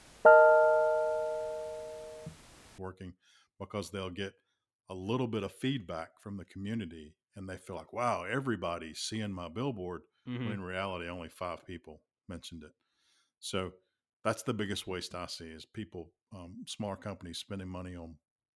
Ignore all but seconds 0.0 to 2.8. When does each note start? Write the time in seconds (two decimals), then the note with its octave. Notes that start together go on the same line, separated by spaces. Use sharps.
0.25 A#4 D#5 A5 F6